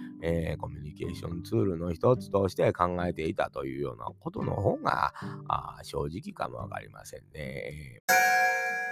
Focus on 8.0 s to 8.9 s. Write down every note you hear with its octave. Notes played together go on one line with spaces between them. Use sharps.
A#4 C5 F#5 G#6 D7